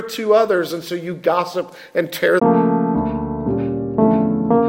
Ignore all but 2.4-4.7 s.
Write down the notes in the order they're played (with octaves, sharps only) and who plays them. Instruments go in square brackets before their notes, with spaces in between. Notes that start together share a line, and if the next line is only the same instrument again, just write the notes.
[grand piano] C#3 F3 A3 [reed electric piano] A#3
[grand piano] D2 D3 A3
A#2 G3 C#4
[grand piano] E2 D3 F3 C#4 E4 [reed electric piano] A3
[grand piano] C#3 [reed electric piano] A#3